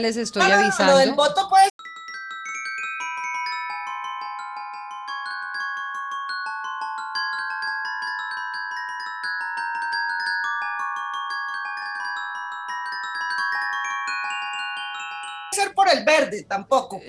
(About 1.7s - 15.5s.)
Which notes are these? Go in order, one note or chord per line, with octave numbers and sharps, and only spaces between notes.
E6
B6
E6
B6
G6
E6
E6 C#7
D7
G6
D#7
E6
B5 D7
B5
C#7
B5
A6
E6
G#5
C6
C6
G#5
F6
G#5
G#5
C6
C#6 G#6
F#6
G6
F#6
G#6
C#6
C#6
C#6
C#6
F#6
A5
C6
A5
F6
C6 G#6
F6
G6
A5
G#6
A5
B5 A6
B5 G#6
A6
E6
G6
B5
G6 G#6
B5
A#6
B5
A6
E6
F#6 G#6
A#5
A#5 G6
A#5
G6
A#5 G#6
F#6
A6
F#6 G#6
D6
G#5
C#6
C#6
C#6
C#6 G#6
C#6
G6
G#5
A6
G#5 G#6
G6
B5 G#6
E6
B5
E6
B5 A#6
G6
A6
E6
G#6
B5
G6
C#6 G#6
G#5 A#6
A6
C#6
D7
C#6
F#6 D#7
G#5
F7
G#5
F7
F#6
G#5 G7
E6
E7
G#5
E6 F#7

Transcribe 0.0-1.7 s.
les estoy avisando. Lo del voto puede